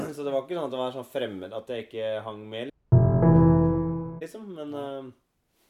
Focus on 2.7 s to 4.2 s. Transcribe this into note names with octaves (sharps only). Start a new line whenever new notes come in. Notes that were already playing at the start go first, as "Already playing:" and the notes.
F1
E3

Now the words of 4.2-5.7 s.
liksom. Men eh,